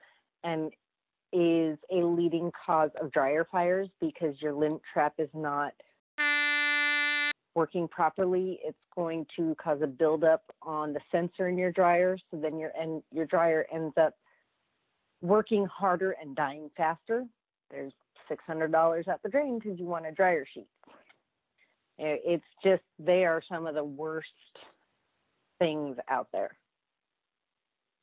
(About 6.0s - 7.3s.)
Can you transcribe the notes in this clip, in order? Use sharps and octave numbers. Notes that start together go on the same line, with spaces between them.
D4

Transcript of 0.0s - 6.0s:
and is a leading cause of dryer fires because your lint trap is not